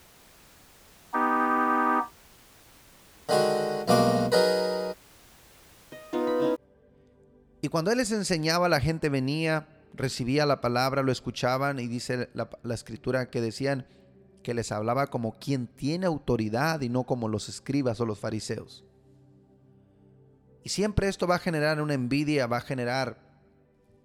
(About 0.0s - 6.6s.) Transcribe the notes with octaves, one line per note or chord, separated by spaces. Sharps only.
B3 D#4 G4
D3 D#3 G#3 F#4
B1 G2 G#3 A#3 F#4 D6
F#3 D#4 G#4 A#4 B4
D#5
B3 D#4 F4
B5
C#4 D#4 E4